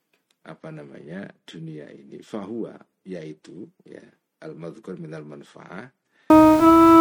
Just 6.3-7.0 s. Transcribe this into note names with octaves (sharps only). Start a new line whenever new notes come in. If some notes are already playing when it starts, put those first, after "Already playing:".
Already playing: D#4
E4